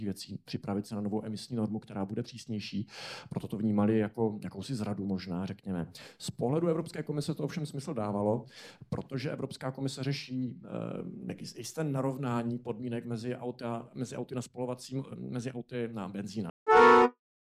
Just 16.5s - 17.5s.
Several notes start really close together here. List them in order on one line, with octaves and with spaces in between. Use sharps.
A4 F#4 A#4 B3